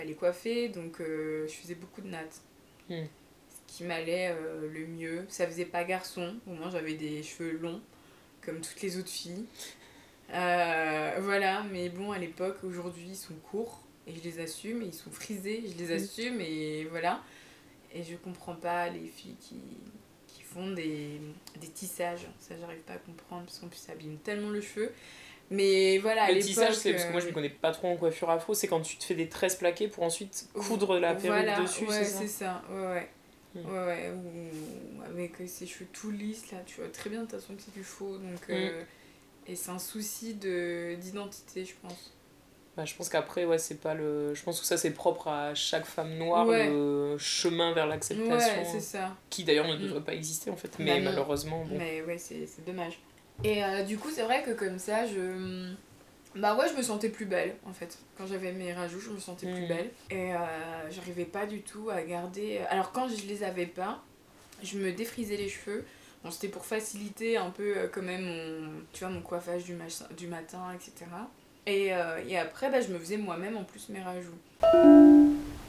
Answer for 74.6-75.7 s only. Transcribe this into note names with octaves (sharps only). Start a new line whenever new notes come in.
E5
F4
D4